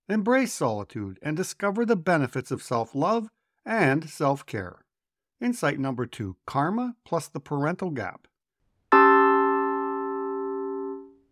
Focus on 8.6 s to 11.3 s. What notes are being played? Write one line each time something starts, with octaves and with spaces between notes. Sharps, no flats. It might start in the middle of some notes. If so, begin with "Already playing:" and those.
C#4 G4 A5 C6 E6 A6